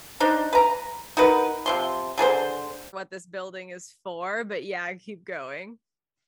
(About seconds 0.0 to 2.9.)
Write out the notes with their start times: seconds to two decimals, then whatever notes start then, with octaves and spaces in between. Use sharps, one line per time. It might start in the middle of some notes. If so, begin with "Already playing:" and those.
0.20 D4 D#4 C5
0.53 B4 A#5
1.17 D#4 F#4 A#4 B4
1.66 C3 F3 C6
2.18 D3 G#4 B4 C5